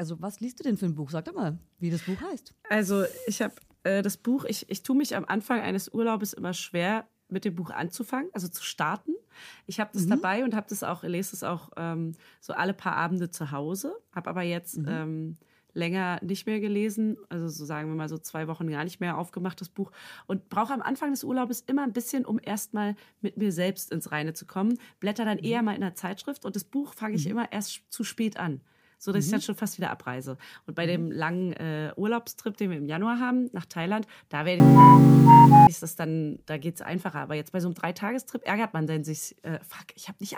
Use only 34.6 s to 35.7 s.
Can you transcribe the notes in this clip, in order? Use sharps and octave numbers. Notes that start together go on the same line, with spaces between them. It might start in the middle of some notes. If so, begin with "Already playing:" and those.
Already playing: C#3 E3 A#3 C#4 G4
B5
A#5
G#5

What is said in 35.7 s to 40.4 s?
ich das dann, da geht's einfacher. Aber jetzt bei so einem Dreitagestrip ärgert man dann sich, äh, fuck, ich habe nicht